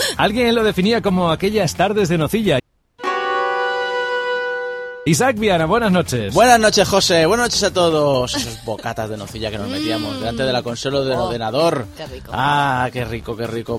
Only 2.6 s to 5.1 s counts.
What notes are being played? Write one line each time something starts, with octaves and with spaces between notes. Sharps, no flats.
F#4 G4 B4 C#5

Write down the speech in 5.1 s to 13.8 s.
Isaac Viana, buenas noches. Buenas noches, José, buenas noches a todos. Esas bocatas de nocilla que nos metíamos delante de la consola o del Oh, ordenador. qué rico. Ah, qué rico, qué rico.